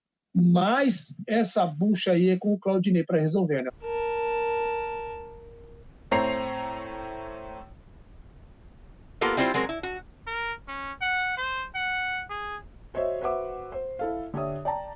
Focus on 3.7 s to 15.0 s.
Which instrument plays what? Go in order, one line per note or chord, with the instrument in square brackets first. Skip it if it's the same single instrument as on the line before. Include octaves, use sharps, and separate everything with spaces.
[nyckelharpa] A#4 A5
[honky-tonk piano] A2 A3 C4 C#5 A#5 C7
[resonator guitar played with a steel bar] A#3 B3 F4 G4 A4 A#4
G3 C4 E4 F4 C5
F#3 G#3 C4 A#4
E4
F#4
[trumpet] A#4
C#4
F#5
C5
F#5
G#4
[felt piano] F#4 C5 C#5 D#5 E5
F#4 B4 C5 E5 F#5 D6
C5
E4 A4 F5
D3 G4 C#5 E5 D#6
D5 G5 A5 A#5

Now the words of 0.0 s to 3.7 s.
Mas essa bucha aí é com o Claudinei para resolver, né?